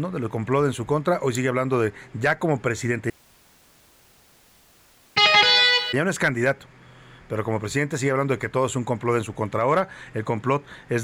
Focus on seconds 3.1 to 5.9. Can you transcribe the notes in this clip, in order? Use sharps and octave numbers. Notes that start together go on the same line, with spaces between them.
G#4
D#5
G#4
B4